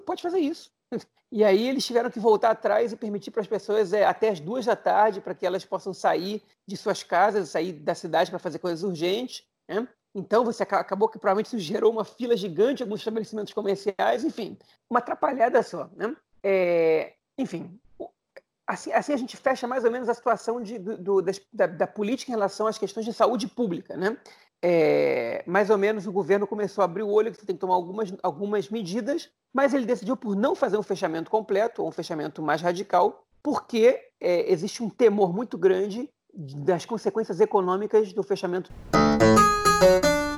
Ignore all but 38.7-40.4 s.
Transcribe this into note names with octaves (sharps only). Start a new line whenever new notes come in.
D2
A2
G#4
G#4
F#3
D4